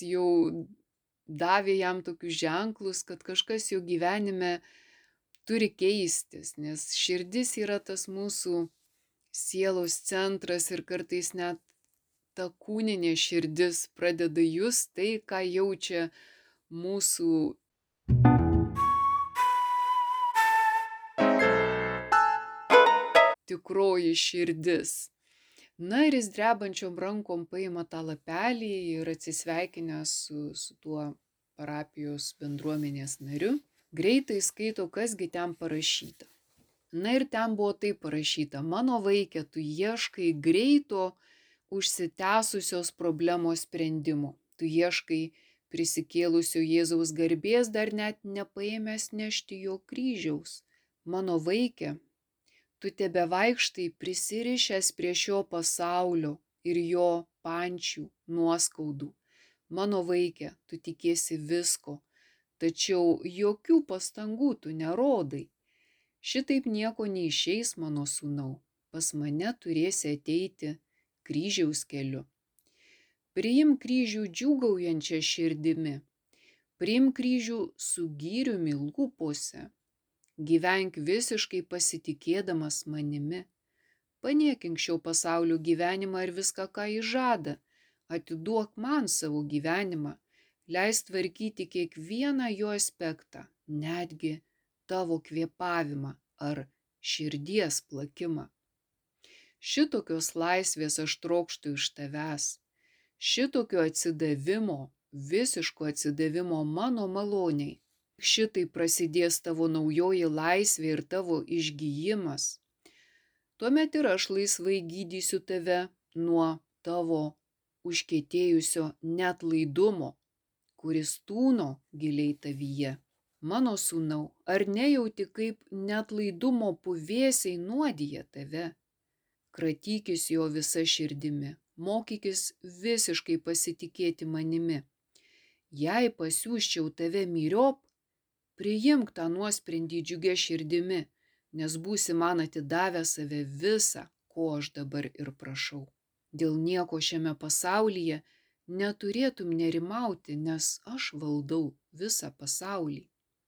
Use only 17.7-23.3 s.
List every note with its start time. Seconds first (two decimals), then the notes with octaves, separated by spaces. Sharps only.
18.08 D1 B2
18.25 A#2 B3 D4
18.38 E2 E3
18.53 A2 A3
18.77 C#6
19.37 B5
20.35 A5
21.18 G#3 C4 D#4 C#5 E5
21.39 B1 A4 C5 G#6 C7
22.12 G#5 A5 E6 F#6
22.70 G#3 F4 A4 B4
22.86 A#5
23.15 C#5 D#5 E5 A#5